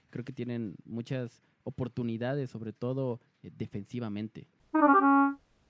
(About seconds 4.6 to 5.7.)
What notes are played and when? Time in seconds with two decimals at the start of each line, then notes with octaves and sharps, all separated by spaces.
4.74 D#4
4.81 D4
4.87 C#4
4.94 G4
5.01 C#4